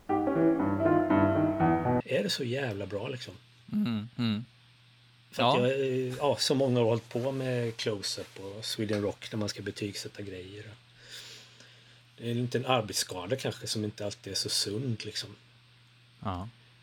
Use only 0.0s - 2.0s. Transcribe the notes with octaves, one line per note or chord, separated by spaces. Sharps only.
G#2 G4
C#4
E3
G2
E4
D#3 F4
G2 E4
D#3
E2
B2